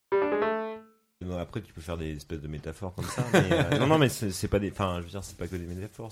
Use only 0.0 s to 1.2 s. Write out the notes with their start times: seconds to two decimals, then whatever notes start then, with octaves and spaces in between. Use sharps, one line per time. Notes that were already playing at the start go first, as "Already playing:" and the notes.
0.12 G3
0.22 D4
0.32 G#3
0.42 A3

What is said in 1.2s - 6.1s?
non, Après, tu peux faire des espèces de métaphores comme ça. Mais, euh, non, non, mais c'est c'est pas des. Enfin, je veux dire, c'est pas que des métaphores.